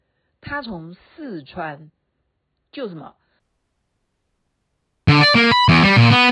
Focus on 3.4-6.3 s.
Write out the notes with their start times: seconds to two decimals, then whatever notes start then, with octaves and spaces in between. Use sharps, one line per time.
5.08 D3
5.21 D5
5.35 A#3
5.52 B5
5.69 E2
5.83 G3
5.97 A#2
6.11 B3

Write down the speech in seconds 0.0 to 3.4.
他从四川就什么